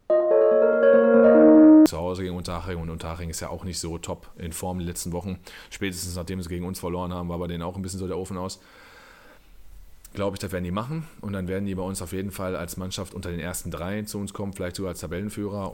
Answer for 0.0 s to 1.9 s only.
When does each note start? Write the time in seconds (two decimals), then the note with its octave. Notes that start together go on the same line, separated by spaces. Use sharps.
0.10 F4 D#5
0.20 D#5
0.31 A4 C#5
0.41 D#5
0.51 A#3 C#5
0.62 A#4
0.72 A#3 A#4
0.83 C#5
0.93 A#3 C5
1.04 A#4
1.14 A#3 C#5
1.24 D#5
1.35 D#4
1.55 D#4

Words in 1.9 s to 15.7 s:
zu Hause gegen Unterhaching und Unterhaching ist ja auch nicht so top in Form die letzten Wochen. Spätestens nachdem sie gegen uns verloren haben, war bei denen auch ein bisschen so der Ofen aus glaube ich, das werden die machen. Und dann werden die bei uns auf jeden Fall als Mannschaft unter den ersten drei zu uns kommen, vielleicht sogar als Tabellenführer.